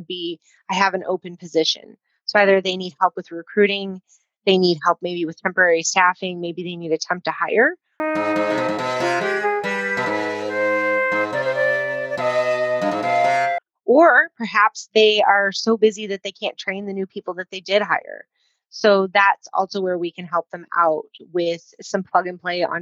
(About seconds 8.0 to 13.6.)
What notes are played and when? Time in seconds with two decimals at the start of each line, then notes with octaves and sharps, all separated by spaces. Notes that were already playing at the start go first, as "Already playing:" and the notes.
Already playing: D#4
8.15 G#2
8.36 G#2
8.50 C3
8.58 B2
8.68 G#2
8.79 B2
9.00 C3 F4
9.21 G#3 G4
9.42 G#4
9.63 G3 B4
9.97 B2
10.06 G#2
10.48 C5
11.12 G#2
11.33 C3 D5
11.44 C5
11.55 D5
12.10 D5
12.17 B2 F5
12.21 D#5
12.82 G2
12.91 G#2
13.02 B2 F5
13.24 C3